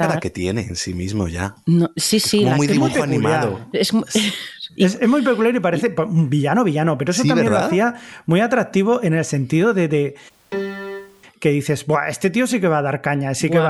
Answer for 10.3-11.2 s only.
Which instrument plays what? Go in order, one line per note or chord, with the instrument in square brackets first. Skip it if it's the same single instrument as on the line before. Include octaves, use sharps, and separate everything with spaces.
[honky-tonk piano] G3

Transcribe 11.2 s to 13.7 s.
que dices, Buah, este tío sí que va a dar caña, sí que Buah, va